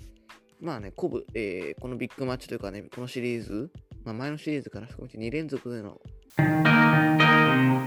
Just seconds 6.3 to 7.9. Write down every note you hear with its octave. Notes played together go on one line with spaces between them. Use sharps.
D#3
A#3 D#4 A#4 D#5
D#3
A#3 D#4 A#4 D#5
C3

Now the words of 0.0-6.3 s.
まあね、コブ、えー、このビッグマッチというかね、このシリーズ、まあ、前のシリーズから含めて2連続での